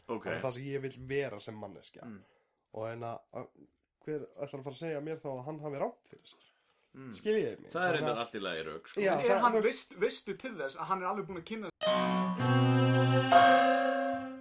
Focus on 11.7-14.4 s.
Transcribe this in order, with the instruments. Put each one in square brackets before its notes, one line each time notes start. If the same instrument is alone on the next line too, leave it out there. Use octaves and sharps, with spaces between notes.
[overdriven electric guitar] F#3 D#5
[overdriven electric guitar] B2 [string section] C4
[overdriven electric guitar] C5 C#5 [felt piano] F5 D#6 G6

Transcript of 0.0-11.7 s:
Ok. Það er það sem mér mm. Skiljið mig Það er Þannig að- allt í lagi rauk, sko. Já, En er hann, veist, veistu til þess að hann er alveg búin að kynna